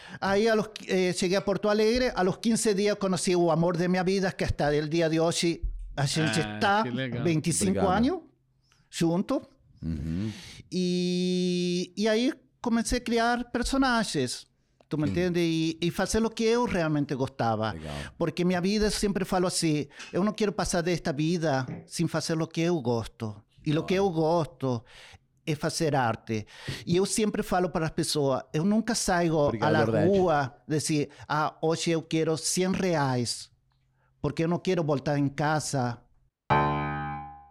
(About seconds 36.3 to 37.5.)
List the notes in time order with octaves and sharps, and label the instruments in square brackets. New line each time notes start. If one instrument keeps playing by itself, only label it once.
[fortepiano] D2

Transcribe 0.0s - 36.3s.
Aí a los, eh, cheguei a Porto Alegre, a los 15 dias conheci o amor de minha vida, que hasta el dia de hoje a gente Ah, está que legal. 25 Obrigado. anos junto. E, e aí comecei a criar personagens. Tu me entende? E, e fazer o que eu realmente gostava. Legal. Porque minha vida, sempre falo assim: eu não quero passar desta vida sem fazer o que eu gosto. E o que eu gosto é fazer arte. E eu sempre falo para as pessoas: eu nunca saio Obrigado, à rua dizer, ah, hoje eu quero 100 reais. Porque eu não quero voltar em casa